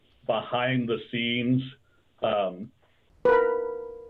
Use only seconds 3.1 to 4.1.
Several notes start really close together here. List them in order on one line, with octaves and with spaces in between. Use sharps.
B4 A#4 B5